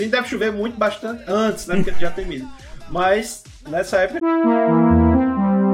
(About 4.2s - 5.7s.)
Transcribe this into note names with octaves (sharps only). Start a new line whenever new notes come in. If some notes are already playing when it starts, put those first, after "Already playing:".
E4
A#3
E3
E2
C4
G3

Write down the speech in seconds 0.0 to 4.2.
Índios deve chover muito bastante antes, né? Porque já tem milho. Mas nessa época